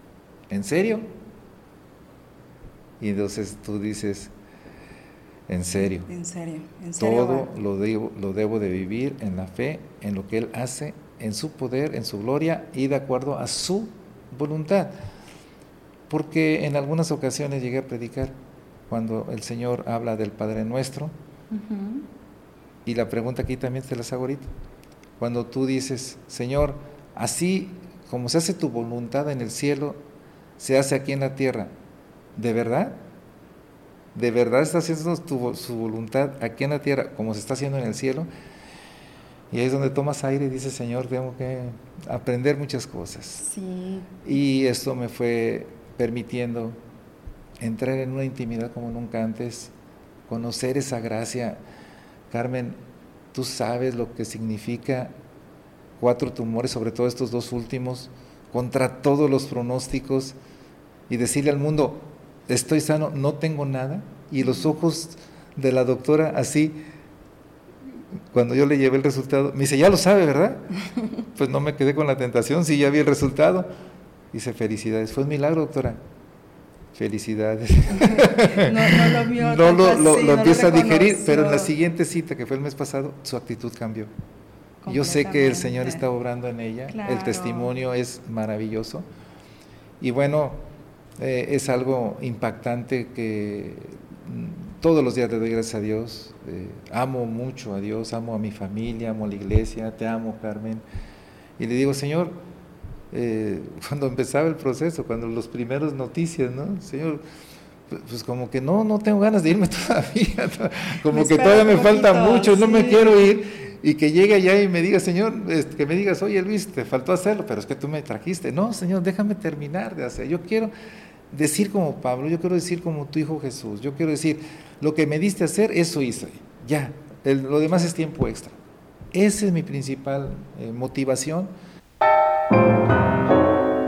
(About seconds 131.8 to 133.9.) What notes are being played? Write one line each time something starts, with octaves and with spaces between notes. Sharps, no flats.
D#5 G5 A5 E6 A6 C#7
D#1 A2 F4 C5 D7
F1 C2 D#6 F#6
C4 D#4 F#4 A4 C#5